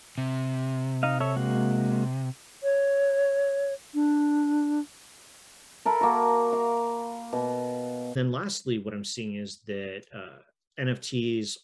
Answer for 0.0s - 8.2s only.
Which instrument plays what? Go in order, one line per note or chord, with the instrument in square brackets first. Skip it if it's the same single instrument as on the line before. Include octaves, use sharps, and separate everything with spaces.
[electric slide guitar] C3
[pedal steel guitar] D#4 D#5 F5
A4 C#5 E5
G#3 A#3 F#4
[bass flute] C#5
D4
[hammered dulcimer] A4 A#4 B5
A#3 F#4
F5
B2